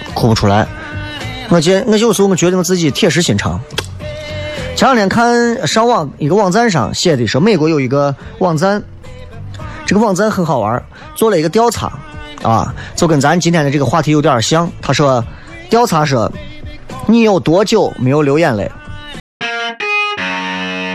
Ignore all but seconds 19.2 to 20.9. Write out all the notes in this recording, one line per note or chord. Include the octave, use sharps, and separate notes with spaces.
A#3
G#4
F#2 F#3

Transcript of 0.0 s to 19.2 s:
哭不出来。我觉我有时候我觉得我自己铁石心肠，前两天看上网一个网站上写的说，美国有一个网站，这个网站很好玩，做了一个调查，啊，就跟咱今天的这个话题有点像。他说，调查说，你有多久没有流眼泪？